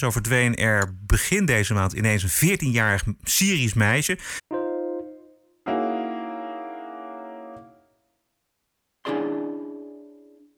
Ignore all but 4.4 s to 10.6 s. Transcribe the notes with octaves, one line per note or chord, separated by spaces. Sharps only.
D#4 F4 C5
A#3 C#4 D#4 E4 F#4 G#4
C#4 D4 E4 G#4 D5 C6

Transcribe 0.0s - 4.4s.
Zo verdween er begin deze maand ineens een 14-jarig Syrisch meisje.